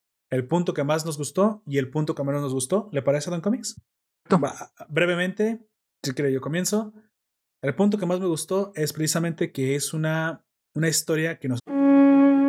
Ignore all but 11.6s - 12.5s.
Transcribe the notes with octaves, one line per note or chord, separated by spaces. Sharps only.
C#4